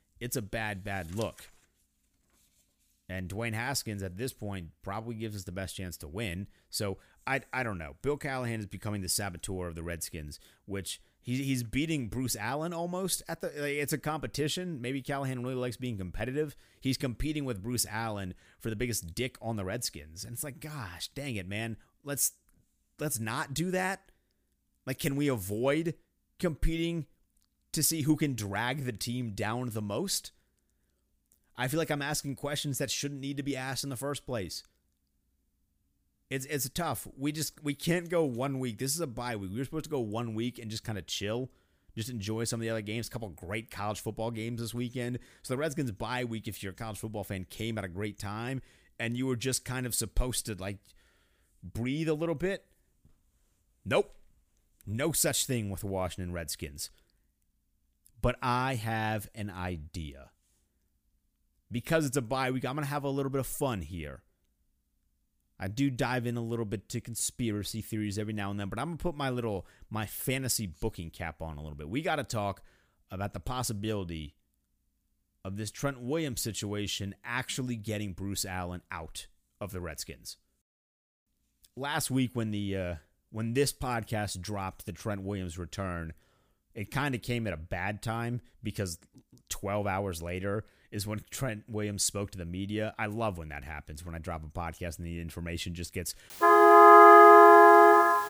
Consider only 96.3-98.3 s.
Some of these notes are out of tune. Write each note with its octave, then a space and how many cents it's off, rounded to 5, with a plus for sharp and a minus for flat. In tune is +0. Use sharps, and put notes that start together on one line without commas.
F4 -30 G#4 +0